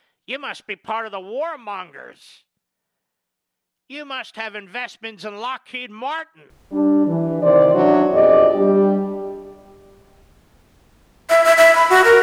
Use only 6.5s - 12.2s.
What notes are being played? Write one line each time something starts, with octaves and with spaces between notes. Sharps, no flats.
G3 D4
E3
C3 D#3 E4 C5 D5
F#3 C#4 D4 E4
F2 B2 G4 G#4 D5 D#5
G3 D4 G4
E5
E5
E5
B5
F#4
A#4